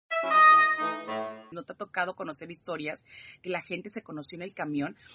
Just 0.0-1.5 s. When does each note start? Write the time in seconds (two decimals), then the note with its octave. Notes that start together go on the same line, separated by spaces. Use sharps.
0.11 E5
0.21 F#3 C#4 E4
0.31 D#5
0.50 A2
0.79 E3 A3 D#4
1.08 A2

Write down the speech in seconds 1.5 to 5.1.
¿No te ha tocado conocer historias que la gente se conoció en el camión?